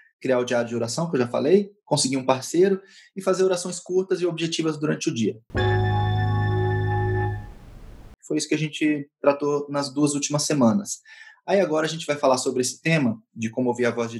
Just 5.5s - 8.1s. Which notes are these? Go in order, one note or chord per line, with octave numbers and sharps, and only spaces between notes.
G#1 D#2 G#2 F#4 G#5 A6